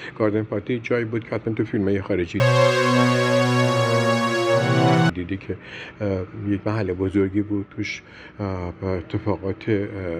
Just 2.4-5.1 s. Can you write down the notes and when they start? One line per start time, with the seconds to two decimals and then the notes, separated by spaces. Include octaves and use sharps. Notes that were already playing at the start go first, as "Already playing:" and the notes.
Already playing: B2 C5 C#5
2.73 B2 C#5
3.62 A#2
4.51 C3 E3 F#5